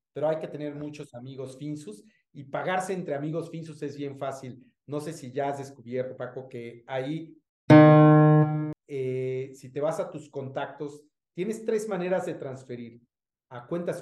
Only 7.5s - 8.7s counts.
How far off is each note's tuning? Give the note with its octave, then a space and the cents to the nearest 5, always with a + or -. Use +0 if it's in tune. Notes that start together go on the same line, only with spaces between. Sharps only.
D#3 -35